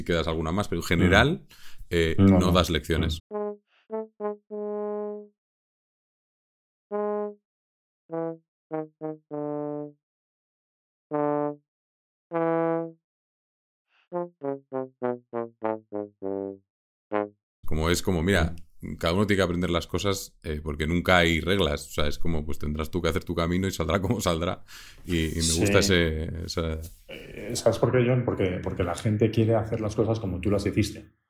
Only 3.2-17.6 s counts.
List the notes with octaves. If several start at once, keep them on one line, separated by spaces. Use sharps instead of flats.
G#3
A3
G#3
G#3
G#3
E3
D#3
D#3
D3
D3
E3
F3
C#3
C3
B2
A#2
A2
G#2
G2
G#2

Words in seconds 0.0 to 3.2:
que das alguna más, pero en general eh, No, das lecciones.